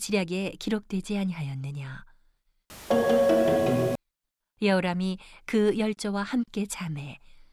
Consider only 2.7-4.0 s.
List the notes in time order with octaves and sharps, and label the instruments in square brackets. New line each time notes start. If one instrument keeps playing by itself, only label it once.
[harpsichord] A#3 [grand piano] C#5
[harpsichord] A#3
E4
E2
B2